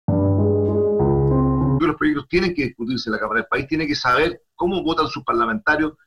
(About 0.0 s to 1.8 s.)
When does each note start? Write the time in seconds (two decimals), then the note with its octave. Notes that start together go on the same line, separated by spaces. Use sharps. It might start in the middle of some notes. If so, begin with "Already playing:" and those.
0.08 G2
0.38 G#3
0.68 G#3
0.99 C#2
1.31 C4
1.61 C#3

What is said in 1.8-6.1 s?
que los proyectos tienen que discutirse en la Cámara del país, tiene que saber cómo votan sus parlamentarios